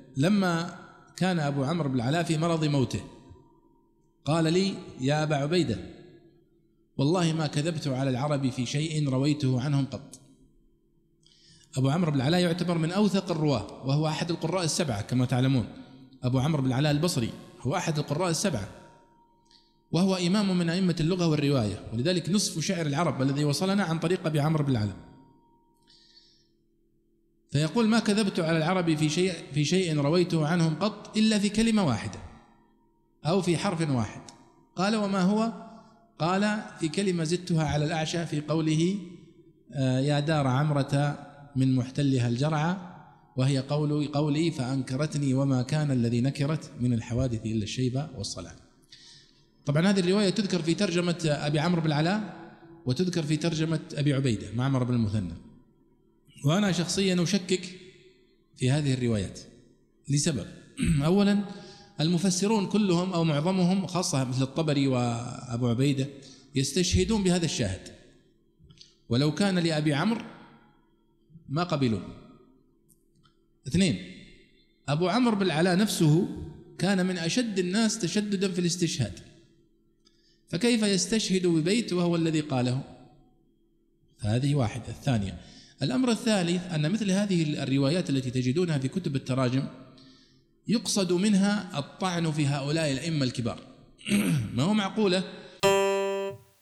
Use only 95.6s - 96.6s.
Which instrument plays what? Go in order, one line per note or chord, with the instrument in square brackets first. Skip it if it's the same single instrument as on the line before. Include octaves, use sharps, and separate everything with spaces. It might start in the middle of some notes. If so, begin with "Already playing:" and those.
[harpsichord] G3